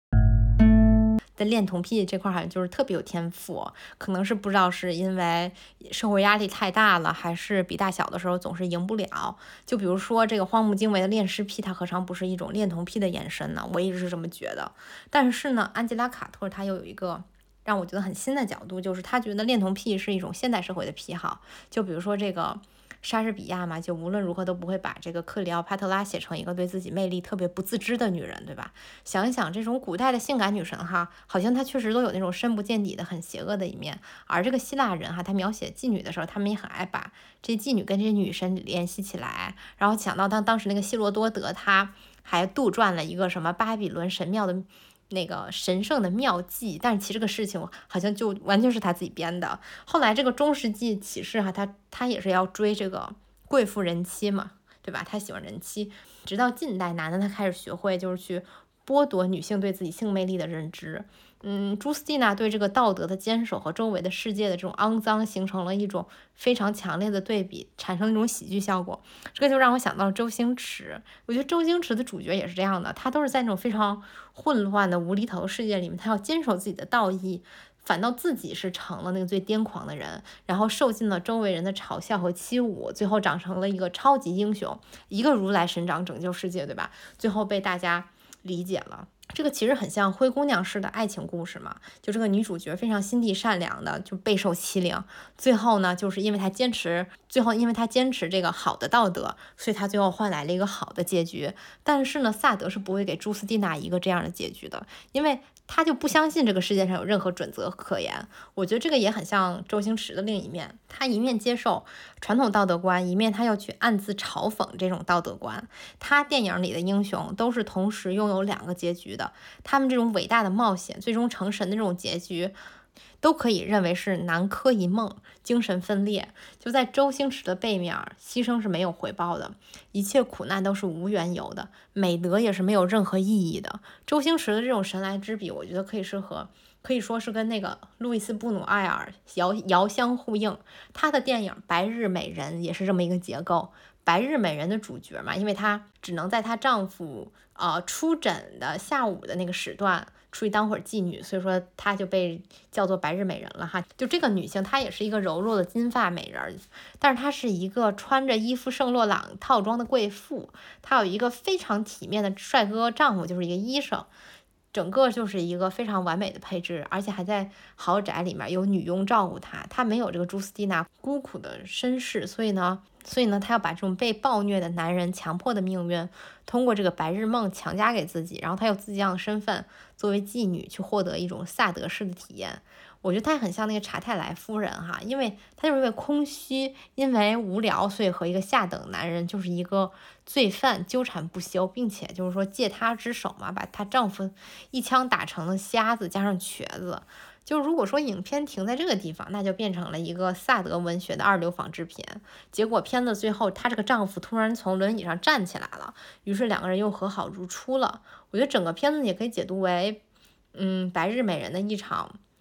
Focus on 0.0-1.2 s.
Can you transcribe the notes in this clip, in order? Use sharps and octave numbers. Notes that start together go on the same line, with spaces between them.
G1 A2
A3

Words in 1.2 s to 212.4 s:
在恋童癖这块好像就是特别有天赋，可能是不知道是因为社会压力太大了，还是比大小的时候总是赢不了。就比如说这个荒木经惟的恋尸癖，它何尝不是一种恋童癖的延伸呢？我一直是这么觉得。但是呢，安吉拉·卡特她又有一个让我觉得很新的角度，就是他觉得恋童癖是一种现代社会的癖好。就比如说这个。莎士比亚嘛，就无论如何都不会把这个克里奥帕特拉写成一个对自己魅力特别不自知的女人，对吧？想一想，这种古代的性感女神哈，好像她确实都有那种深不见底的很邪恶的一面。而这个希腊人哈，他描写妓女的时候，他们也很爱把这妓女跟这些女神联系起来，然后想到当当时那个希罗多德，他还杜撰了一个什么巴比伦神庙的。那个神圣的妙计，但是其实这个事情好像就完全是他自己编的。后来这个中世纪启示哈，他他也是要追这个贵妇人妻嘛，对吧？他喜欢人妻，直到近代男的他开始学会就是去。剥夺女性对自己性魅力的认知，嗯，朱斯蒂娜对这个道德的坚守和周围的世界的这种肮脏形成了一种非常强烈的对比，产生一种喜剧效果。这个就让我想到了周星驰，我觉得周星驰的主角也是这样的，他都是在那种非常混乱的无厘头世界里面，他要坚守自己的道义，反倒自己是成了那个最癫狂的人，然后受尽了周围人的嘲笑和欺侮，最后长成了一个超级英雄，一个如来神掌拯救世界，对吧？最后被大家。理解了，这个其实很像灰姑娘式的爱情故事嘛，就这个女主角非常心地善良的，就备受欺凌，最后呢，就是因为她坚持，最后因为她坚持这个好的道德，所以她最后换来了一个好的结局。但是呢，萨德是不会给朱斯蒂娜一个这样的结局的，因为。他就不相信这个世界上有任何准则可言。我觉得这个也很像周星驰的另一面，他一面接受传统道德观，一面他要去暗自嘲讽这种道德观。他电影里的英雄都是同时拥有两个结局的，他们这种伟大的冒险，最终成神的这种结局。都可以认为是南柯一梦，精神分裂。就在周星驰的背面，牺牲是没有回报的，一切苦难都是无缘由的，美德也是没有任何意义的。周星驰的这种神来之笔，我觉得可以是和，可以说是跟那个路易斯·布努埃尔遥遥相呼应。他的电影《白日美人》也是这么一个结构。白日美人的主角嘛，因为她只能在她丈夫呃出诊的下午的那个时段。出去当会儿妓女，所以说她就被叫做白日美人了哈。就这个女性，她也是一个柔弱的金发美人，但是她是一个穿着伊夫圣洛朗套装的贵妇，她有一个非常体面的帅哥丈夫，就是一个医生。整个就是一个非常完美的配置，而且还在豪宅里面有女佣照顾他，他没有这个朱斯蒂娜孤苦的身世，所以呢，所以呢，他要把这种被暴虐的男人强迫的命运，通过这个白日梦强加给自己，然后他有自己这样的身份，作为妓女去获得一种萨德式的体验。我觉得她很像那个查泰莱夫人哈，因为她就是因为空虚，因为无聊，所以和一个下等男人，就是一个罪犯纠缠不休，并且就是说借她之手嘛，把她丈夫一枪打成了瞎子加上瘸子。就如果说影片停在这个地方，那就变成了一个萨德文学的二流仿制品。结果片子最后，她这个丈夫突然从轮椅上站起来了，于是两个人又和好如初了。我觉得整个片子也可以解读为，嗯，白日美人的一场。